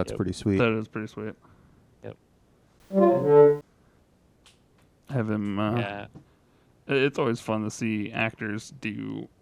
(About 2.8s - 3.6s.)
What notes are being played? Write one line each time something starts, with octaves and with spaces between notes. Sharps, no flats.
G3
F4
F#3
C3
D3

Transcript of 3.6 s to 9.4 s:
Yep. Have him. Uh, yeah, It's always fun to see actors do